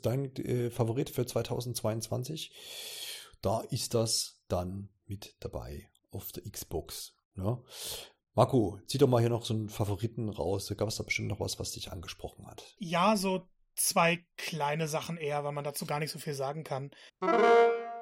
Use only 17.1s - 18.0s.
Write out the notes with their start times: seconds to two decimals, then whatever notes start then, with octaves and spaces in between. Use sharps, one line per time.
17.22 F#3
17.27 E4
17.32 A#3
17.37 G#3
17.42 A#3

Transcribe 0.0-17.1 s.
Dein äh, Favorit für 2022. Da ist das dann mit dabei auf der Xbox. Ja. Marco, zieh doch mal hier noch so einen Favoriten raus. Da gab es da bestimmt noch was, was dich angesprochen hat. Ja, so zwei kleine Sachen eher, weil man dazu gar nicht so viel sagen kann.